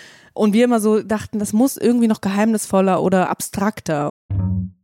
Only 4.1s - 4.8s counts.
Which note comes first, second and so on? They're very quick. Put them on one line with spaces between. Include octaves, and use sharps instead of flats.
G2 E2 F#3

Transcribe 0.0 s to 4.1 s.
und wir immer so dachten, das muss irgendwie noch geheimnisvoller oder abstrakter.